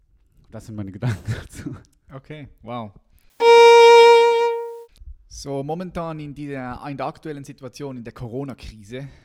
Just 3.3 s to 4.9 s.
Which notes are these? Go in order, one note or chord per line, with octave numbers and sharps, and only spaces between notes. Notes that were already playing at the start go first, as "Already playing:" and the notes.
A#4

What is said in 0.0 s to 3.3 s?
das sind meine Gedanken dazu. Okay, wow.